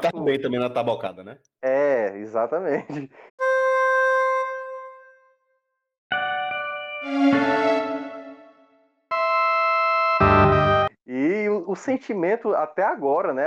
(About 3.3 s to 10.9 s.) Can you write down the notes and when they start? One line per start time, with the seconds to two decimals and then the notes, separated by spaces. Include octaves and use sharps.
3.40 C5
6.12 D5 F#5
6.51 D5
7.00 C#4 F5
7.33 C#4 D4 A4 E5
9.11 E5 C6
10.20 D2 G2 G4 D#5 E5
10.52 D#5 G5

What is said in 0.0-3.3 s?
ele tá bem também na tabocada, né? É, exatamente.